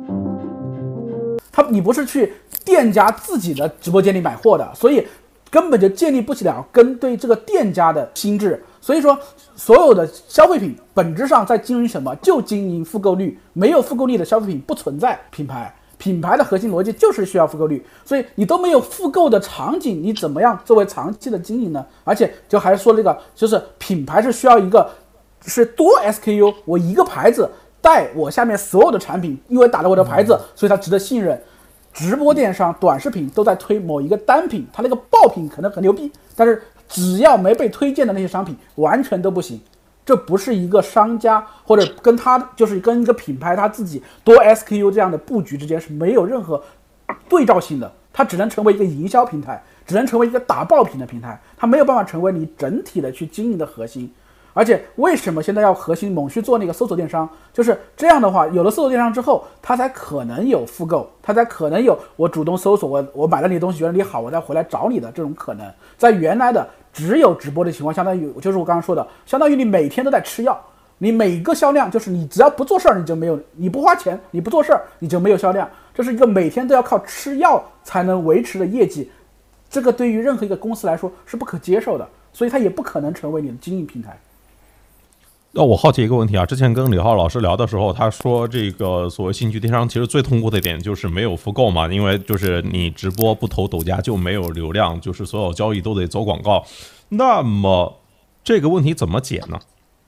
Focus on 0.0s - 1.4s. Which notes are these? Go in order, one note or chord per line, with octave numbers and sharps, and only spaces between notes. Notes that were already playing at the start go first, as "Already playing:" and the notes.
Already playing: C4
G2
C4
C4
C3
C3
A#3
A#3